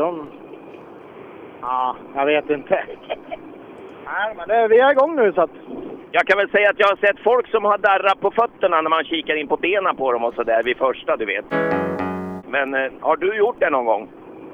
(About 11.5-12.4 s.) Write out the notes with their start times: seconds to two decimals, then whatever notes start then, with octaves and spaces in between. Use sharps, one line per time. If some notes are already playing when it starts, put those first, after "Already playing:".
Already playing: E3 G#3 C#4
11.71 F#2
11.99 F#2